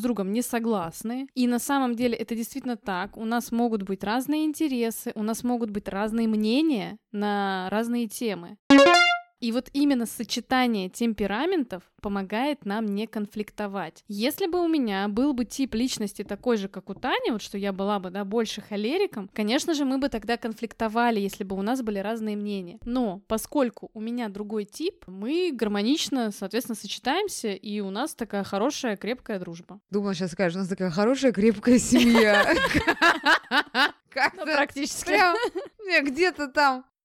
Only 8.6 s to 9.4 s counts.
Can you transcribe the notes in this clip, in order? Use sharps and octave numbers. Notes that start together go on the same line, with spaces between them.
C#4
C#5
F4
F5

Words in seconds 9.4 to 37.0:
И вот именно сочетание темпераментов помогает нам не конфликтовать. Если бы у меня был бы тип личности такой же, как у Тани, вот что я была бы, да, больше холериком, конечно же, мы бы тогда конфликтовали, если бы у нас были разные мнения. Но поскольку у меня другой тип, мы гармонично, соответственно, сочетаемся, и у нас такая хорошая, крепкая дружба. Думала, сейчас скажешь, у нас такая хорошая, крепкая семья. Как-то практически. прям где-то там